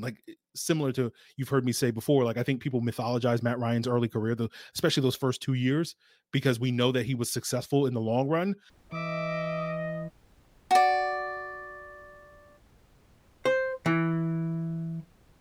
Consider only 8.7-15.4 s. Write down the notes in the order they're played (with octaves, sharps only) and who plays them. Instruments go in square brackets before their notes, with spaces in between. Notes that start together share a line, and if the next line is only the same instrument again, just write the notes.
[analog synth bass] E3 [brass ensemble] D#5 [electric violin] E5 D6
[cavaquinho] F#4 D5
[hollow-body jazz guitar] C5
E3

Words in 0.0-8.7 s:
Like eh, similar to you've heard me say before, like I think people mythologize Matt Ryan's early career, the, especially those first two years, because we know that he was successful in the long run.